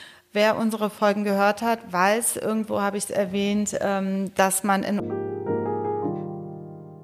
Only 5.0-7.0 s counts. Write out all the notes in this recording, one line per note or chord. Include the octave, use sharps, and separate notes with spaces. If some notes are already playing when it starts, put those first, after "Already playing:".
Already playing: G#2 F3 A#3
G4
G#4
G#2 F3 A#3 A#4
G#4
G#4
D#3 G3 F4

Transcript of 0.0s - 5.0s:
Wer unsere Folgen gehört hat, weiß, irgendwo habe ich es erwähnt, ähm, dass man in